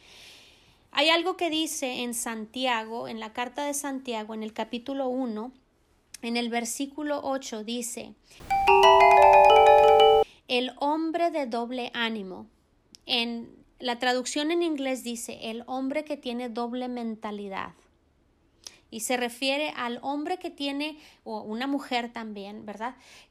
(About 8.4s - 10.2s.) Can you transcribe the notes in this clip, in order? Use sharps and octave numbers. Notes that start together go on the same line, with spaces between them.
G5
G4 G#5 A#5
E5 A5 B5
F5 G#5
G#5
D5
G5 A5
D5 G#5
G#5
A4
G5
D5 G#5
G#5
A4 G5
A4 G5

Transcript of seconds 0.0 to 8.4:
Hay algo que dice en Santiago, en la carta de Santiago, en el capítulo 1, en el versículo 8 dice,